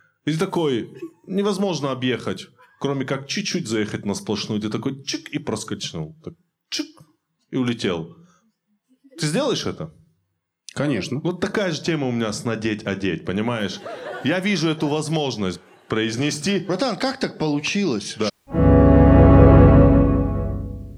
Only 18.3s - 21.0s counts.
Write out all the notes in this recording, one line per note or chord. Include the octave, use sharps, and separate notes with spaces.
G1 C#2 E3 C#4